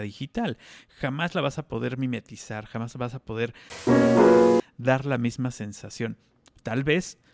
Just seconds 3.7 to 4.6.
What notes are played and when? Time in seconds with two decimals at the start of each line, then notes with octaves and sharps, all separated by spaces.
3.87 B2 A#3 C#4
4.15 F#3 A#3 F4 G#4 B4